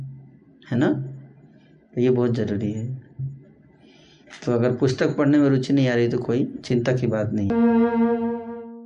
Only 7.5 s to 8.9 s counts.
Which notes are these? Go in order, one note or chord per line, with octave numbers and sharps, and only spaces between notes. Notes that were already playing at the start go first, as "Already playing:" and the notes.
Already playing: A#3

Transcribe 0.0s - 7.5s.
है ना? तो ये बहुत ज़रूरी है। तो अगर पुस्तक पढ़ने में रुचि नहीं आ रही तो कोई चिंता की बात नहीं